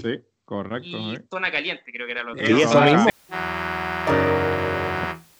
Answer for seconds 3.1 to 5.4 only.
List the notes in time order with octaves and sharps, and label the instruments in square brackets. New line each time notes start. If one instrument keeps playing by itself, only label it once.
[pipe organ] E2 F#3
[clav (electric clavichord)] F#2 C#3 D#4 [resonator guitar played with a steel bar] A#4 D5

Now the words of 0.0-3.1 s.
Sí, correcto. y. Zona Caliente, creo que era lo que Sí, eso mismo.